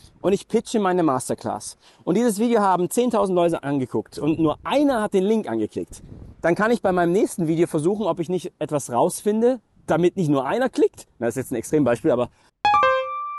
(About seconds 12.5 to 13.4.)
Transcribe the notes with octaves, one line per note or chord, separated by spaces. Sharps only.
G#5
D6
C5